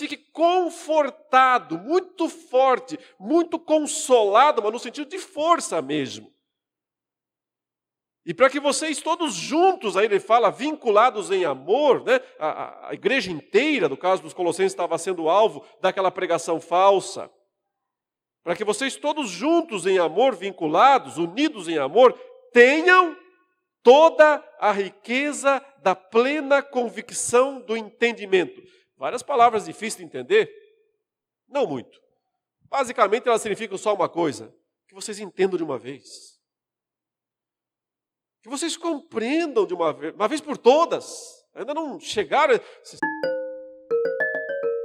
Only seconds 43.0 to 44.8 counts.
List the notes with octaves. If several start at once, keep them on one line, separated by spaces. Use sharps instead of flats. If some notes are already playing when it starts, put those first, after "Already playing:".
D#4
C5
A#4
C5
D#5
D#5
C#5
A#4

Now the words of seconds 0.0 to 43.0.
fique confortado, muito forte, muito consolado, mas no sentido de força mesmo. E para que vocês todos juntos, aí ele fala, vinculados em amor, né? A, a, igreja inteira, no caso dos Colossenses, estava sendo alvo daquela pregação falsa. Para que vocês todos juntos em amor, vinculados, unidos em amor, tenham toda a riqueza da plena convicção do entendimento. Várias palavras difíceis de entender? Não muito. Basicamente, elas significam só uma coisa: que vocês entendam de uma vez. Que vocês compreendam de uma vez, uma vez por todas. Ainda não chegaram,